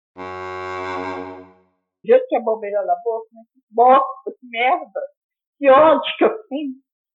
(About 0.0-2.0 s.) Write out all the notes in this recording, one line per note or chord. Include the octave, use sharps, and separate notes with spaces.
F#2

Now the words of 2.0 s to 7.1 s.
O jeito que é bom beijar na boca, né? Que bosta, que merda. Que ódio que eu tenho.